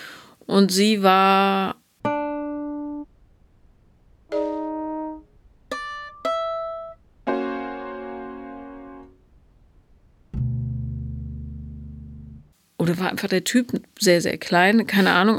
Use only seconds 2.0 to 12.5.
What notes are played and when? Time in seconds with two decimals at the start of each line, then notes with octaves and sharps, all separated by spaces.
2.05 D4
4.32 D#4 G#4 D5
5.71 D5
6.25 E5
7.27 A#3 C#4 F#4 C5
10.34 D2 B2